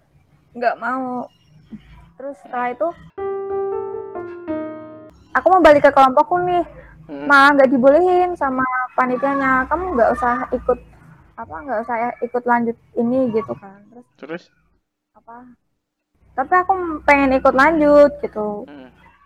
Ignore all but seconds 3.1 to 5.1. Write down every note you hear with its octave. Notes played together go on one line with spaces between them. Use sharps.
G4
G4
A4
A4
F4
D#4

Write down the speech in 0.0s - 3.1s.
nggak mau terus setelah itu